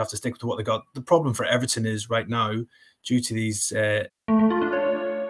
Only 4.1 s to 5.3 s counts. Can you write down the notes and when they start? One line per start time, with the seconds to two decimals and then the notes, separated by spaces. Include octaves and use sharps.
4.28 A3
4.39 A3
4.50 F4
4.61 D4
4.73 C#5